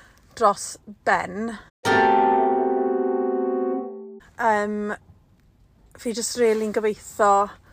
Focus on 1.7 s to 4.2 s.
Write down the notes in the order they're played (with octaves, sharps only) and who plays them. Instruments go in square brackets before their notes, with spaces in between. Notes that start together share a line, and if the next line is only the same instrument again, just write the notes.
[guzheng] A3 G4 A#4 [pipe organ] B3 C4 F#4